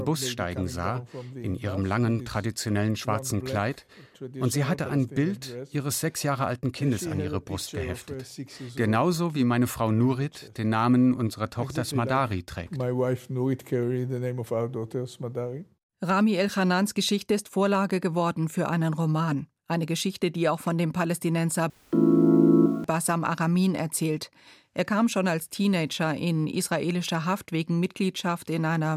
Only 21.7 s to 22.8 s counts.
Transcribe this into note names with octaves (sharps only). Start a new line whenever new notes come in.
E3 A3 B3 C#4 E4 F4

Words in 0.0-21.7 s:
Bus steigen sah, in ihrem langen, traditionellen schwarzen Kleid, und sie hatte ein Bild ihres sechs Jahre alten Kindes an ihre Brust geheftet. Genauso wie meine Frau Nurit den Namen unserer Tochter Smadari trägt. Rami El-Hanans Geschichte ist Vorlage geworden für einen Roman. Eine Geschichte, die auch von dem Palästinenser